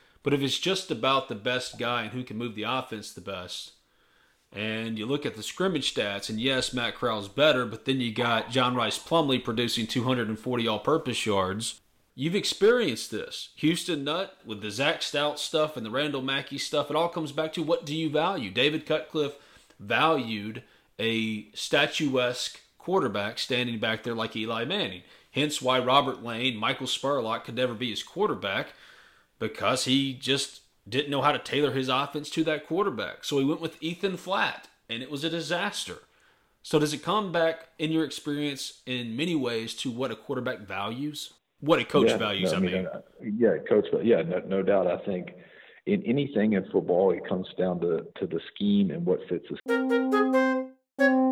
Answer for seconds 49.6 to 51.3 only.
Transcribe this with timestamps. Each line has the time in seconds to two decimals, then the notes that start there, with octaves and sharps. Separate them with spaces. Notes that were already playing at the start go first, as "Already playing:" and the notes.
49.68 C4 A#4
49.90 A#4
50.12 G#4
50.33 C5
50.99 C4 C#5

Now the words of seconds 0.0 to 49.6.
But if it's just about the best guy and who can move the offense the best, and you look at the scrimmage stats, and yes, Matt Corral's better, but then you got John Rhys Plumlee producing 240 all purpose yards. You've experienced this. Houston Nutt with the Zack Stoudt stuff and the Randall Mackey stuff, it all comes back to what do you value? David Cutcliffe valued a statuesque quarterback standing back there like Eli Manning. Hence why Robert Lane, Michael Spurlock could never be his quarterback because he just didn't know how to tailor his offense to that quarterback. So he went with Ethan Flatt, and it was a disaster. So does it come back in your experience in many ways to what a quarterback values? What a coach yeah, values, no, I mean. Uh, yeah, coach, yeah, no, no doubt. I think– in anything in football, it comes down to to the scheme and what fits the